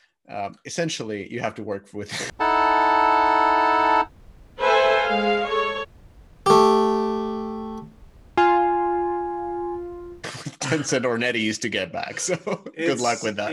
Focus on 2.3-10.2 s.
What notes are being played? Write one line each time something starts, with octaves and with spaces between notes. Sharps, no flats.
D#4 E4 A4 F#5 A5
A4 B4 C5 E5 G#5
G#3 F5
A4 C#5
A3 G4
F4 G#5